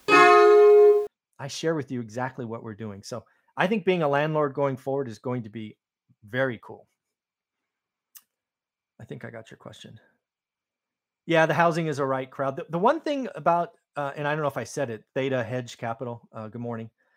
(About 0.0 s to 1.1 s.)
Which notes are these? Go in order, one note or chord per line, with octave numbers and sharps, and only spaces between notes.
F4 G#4